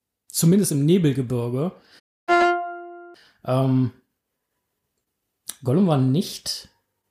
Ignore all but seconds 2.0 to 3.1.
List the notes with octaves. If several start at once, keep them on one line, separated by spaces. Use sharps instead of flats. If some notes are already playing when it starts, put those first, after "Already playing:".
F4